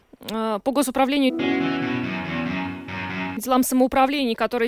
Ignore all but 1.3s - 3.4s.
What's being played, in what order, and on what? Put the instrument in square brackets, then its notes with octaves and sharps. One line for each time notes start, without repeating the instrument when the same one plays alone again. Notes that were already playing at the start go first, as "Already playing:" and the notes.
Already playing: [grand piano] B3 E4
[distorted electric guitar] G#3 [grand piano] C#4 F#4
[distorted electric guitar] E3
B2
F#2
E2
F#2
F#2
F#2